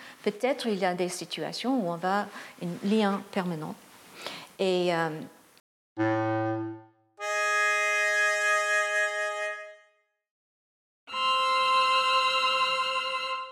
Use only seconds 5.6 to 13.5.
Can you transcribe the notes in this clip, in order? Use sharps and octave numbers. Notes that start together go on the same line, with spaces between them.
A2
G#4 D#5
C5 C6 E6 F6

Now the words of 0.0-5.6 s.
peut-être il y a des situations où on va un lien permanent. Et euh,